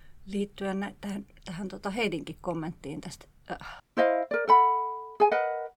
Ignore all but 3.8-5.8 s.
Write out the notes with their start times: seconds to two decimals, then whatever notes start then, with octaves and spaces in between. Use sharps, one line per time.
3.97 E4 C5 D#5 F5
4.31 A#4 D5
4.48 A4 F#5 B5
5.20 G#4 G#5
5.32 A#4 B4 D#5 F#5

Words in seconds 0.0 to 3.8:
liittyen tähän, tähän tota Heidinkin kommenttiin tästä äh,